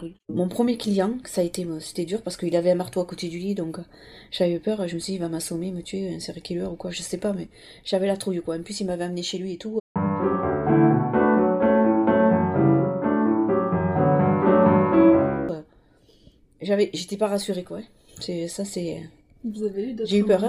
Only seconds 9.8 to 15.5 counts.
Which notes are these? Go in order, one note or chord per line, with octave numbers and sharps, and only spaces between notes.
G2
F#3 C#4 G4
D2
D3 A3 E4
B2
A3 D4 F#4 B4
F#3
A3 C#4
A2
F#3 A3 C#4
F#2
C#3 E3 G3
F#3
A3 D4
A2
F#3 C#4 G4
F#2
D3 F#3 B3
G2
F#3 A3 D4 G4
G2
F#3 C#4 E4
C#2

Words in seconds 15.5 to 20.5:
euh, J'avais, j'étais pas rassurée quoi. C'est ça, c'est. Vous avez eu d'autres J'ai eu peur, hein.